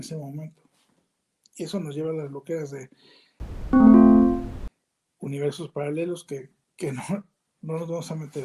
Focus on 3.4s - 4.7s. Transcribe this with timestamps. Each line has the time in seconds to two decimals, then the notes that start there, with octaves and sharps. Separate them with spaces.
3.73 C4
3.80 A3
3.87 C4
3.94 F4